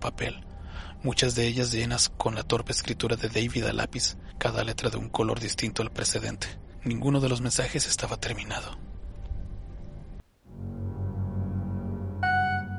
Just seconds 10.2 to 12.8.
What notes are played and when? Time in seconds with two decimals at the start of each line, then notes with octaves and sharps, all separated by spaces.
10.45 F#1 G2 C#3
12.23 F#5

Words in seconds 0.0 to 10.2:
papel, muchas de ellas llenas con la torpe escritura de David a lápiz, cada letra de un color distinto al precedente. Ninguno de los mensajes estaba terminado.